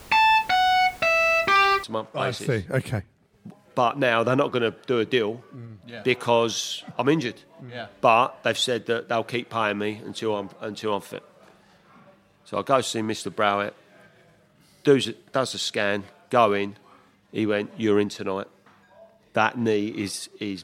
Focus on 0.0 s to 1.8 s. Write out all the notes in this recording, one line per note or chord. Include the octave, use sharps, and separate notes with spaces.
A5
F#5
E5
G4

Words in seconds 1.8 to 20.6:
to month basis. I see. Okay. But now they're not going to do a deal mm. Yeah. because I'm injured. Mm. Yeah. But they've said that they'll keep paying me until I'm until I'm fit. So I go see Mr. Browett, does does a scan, go in. He went, "You're in tonight. That knee is is